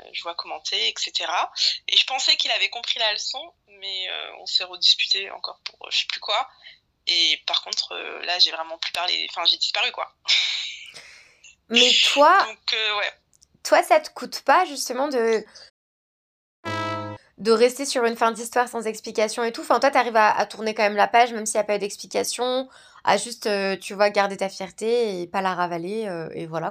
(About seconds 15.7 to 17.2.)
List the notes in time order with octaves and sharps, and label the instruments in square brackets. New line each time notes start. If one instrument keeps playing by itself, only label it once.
[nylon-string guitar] G#2 D#4 [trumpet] E4